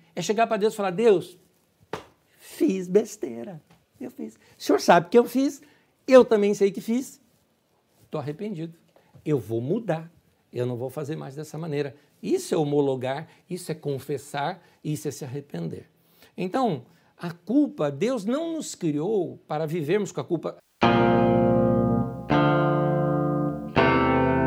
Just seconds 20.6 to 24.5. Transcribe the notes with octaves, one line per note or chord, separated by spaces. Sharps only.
C2 A#2 F3
D2 D3 F3
E2 C3 E3 A3